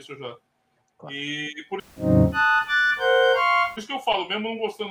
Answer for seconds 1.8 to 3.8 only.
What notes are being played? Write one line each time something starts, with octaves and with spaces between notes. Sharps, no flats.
E2 A2 C#3 F#3 C4 D#4
A5 D#6 F#6
D6 F#6 A6
A#4 C5 F#5 G6
F5 C6 C#6 F6